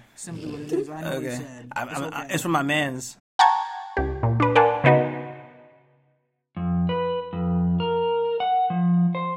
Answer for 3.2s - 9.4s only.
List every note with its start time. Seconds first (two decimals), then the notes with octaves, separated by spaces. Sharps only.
3.39 F#5 G5 A5 A#5 C#6 G#6
3.97 C#2 G4
4.23 A#2
4.40 D4 B4
4.56 A#4 D5 F#5 G#5 A5 C6
4.84 C#3 B3 D#4 F#4 B4
6.57 F2
6.89 B4
7.33 F2
7.80 A#4
8.40 F#5
8.70 F3
9.15 C5